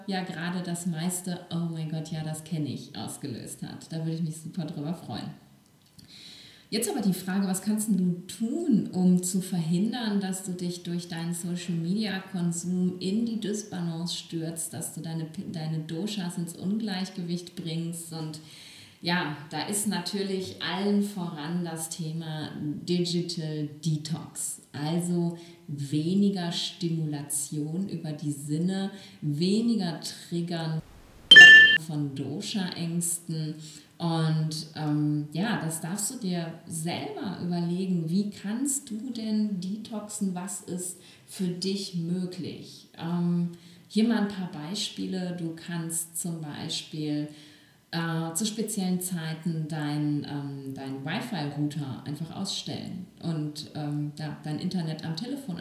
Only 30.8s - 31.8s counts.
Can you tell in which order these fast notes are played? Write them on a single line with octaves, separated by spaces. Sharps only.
G7 A6 F7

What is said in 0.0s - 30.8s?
ja gerade das meiste, oh mein Gott, ja, das kenne ich, ausgelöst hat. Da würde ich mich super drüber freuen. Jetzt aber die Frage, was kannst du tun, um zu verhindern, dass du dich durch deinen Social-Media-Konsum in die Dysbalance stürzt, dass du deine, deine Doshas ins Ungleichgewicht bringst und ja, da ist natürlich allen voran das Thema Digital Detox. Also weniger Stimulation über die Sinne, weniger Triggern